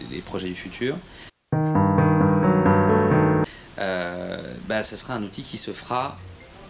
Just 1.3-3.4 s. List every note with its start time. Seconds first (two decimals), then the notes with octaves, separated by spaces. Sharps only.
1.52 D#3
1.75 G2
1.98 D#3
2.20 G2
2.43 F#3
2.66 G2
2.89 A3
3.11 D#3